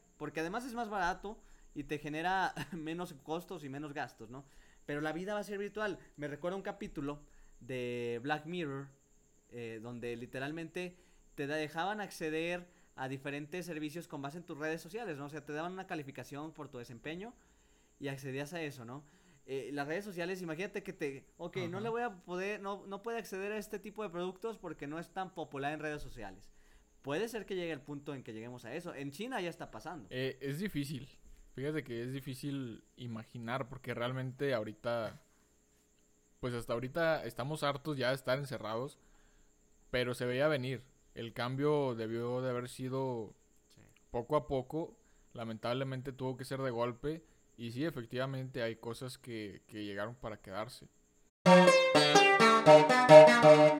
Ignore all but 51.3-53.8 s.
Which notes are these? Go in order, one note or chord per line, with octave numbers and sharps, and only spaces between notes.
F3
C5
D3
G4
A3
D3
B3
D3
A#3
D3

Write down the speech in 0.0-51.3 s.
Porque además es más barato y te genera menos costos y menos gastos, ¿no? Pero la vida va a ser virtual. Me recuerda un capítulo de Black Mirror, eh, donde literalmente te dejaban acceder a diferentes servicios con base en tus redes sociales, ¿no? O sea, te daban una calificación por tu desempeño y accedías a eso, ¿no? Eh, las redes sociales, imagínate que te, ok, no le voy a poder, no, no puede acceder a este tipo de productos porque no es tan popular en redes sociales. Puede ser que llegue el punto en que lleguemos a eso. En China ya está pasando. Eh, es difícil. Fíjate que es difícil imaginar porque realmente ahorita, pues hasta ahorita estamos hartos ya de estar encerrados, pero se veía venir. El cambio debió de haber sido poco a poco. Lamentablemente tuvo que ser de golpe y sí, efectivamente hay cosas que, llegaron para quedarse.